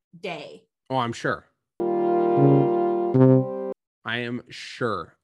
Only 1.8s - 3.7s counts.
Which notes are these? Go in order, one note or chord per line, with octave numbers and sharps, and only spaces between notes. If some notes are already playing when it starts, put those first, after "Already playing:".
Already playing: D#3 G3 A#3 F4
C#3
C3 G3 C4 G4 C5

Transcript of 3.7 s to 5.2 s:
I am sure.